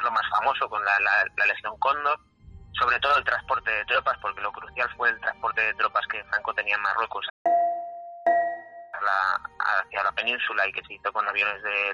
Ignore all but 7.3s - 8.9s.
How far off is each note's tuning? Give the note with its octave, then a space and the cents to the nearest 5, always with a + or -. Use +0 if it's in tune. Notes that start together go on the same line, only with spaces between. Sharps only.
F5 -20
F5 -30